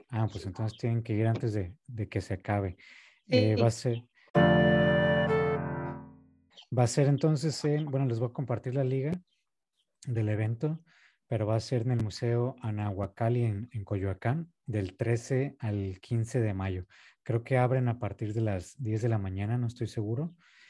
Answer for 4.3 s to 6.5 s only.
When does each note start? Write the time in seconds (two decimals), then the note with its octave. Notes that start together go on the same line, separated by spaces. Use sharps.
4.35 F1 F2 D3 A3 F4 D5
5.28 A4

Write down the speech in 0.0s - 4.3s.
Ah, pues entonces tienen que ir antes de, de que se acabe. Eh, va, a ser,